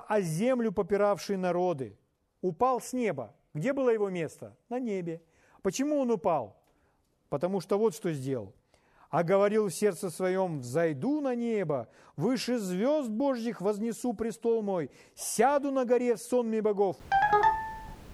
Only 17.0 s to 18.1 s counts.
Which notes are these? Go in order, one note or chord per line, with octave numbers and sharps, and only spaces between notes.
G5
G#5
G#4
A5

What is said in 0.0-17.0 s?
о землю попиравшие народы, упал с неба. Где было его место? На небе. Почему он упал? Потому что вот что сделал. А говорил в сердце своем, «Взойду на небо, выше звезд Божьих вознесу престол мой, сяду на горе в сонме богов,